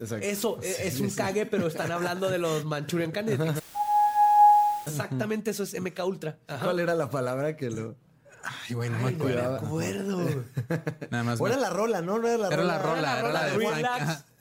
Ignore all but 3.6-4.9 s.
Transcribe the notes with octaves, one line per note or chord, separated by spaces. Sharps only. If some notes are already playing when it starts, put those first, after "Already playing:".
G#5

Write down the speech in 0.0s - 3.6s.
Exacto. Eso eh, es un cague, pero están hablando de los Manchurian Candidates.